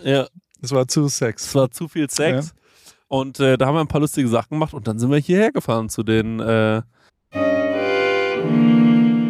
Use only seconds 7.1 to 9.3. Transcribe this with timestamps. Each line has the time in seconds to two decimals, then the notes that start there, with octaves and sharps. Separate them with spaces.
7.33 G2 C#4 D#5
7.72 F4 G4 B4
8.39 D3 E3 A#3